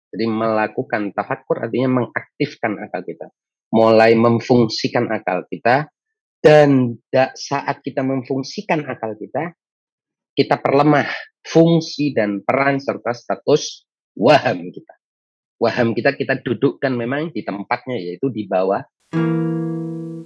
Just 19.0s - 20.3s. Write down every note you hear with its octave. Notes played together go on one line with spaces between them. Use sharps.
E3 A#3